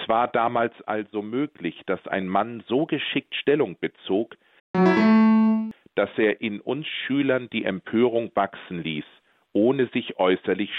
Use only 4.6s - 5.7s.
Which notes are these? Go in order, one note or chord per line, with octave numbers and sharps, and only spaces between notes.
F#3
E4
A3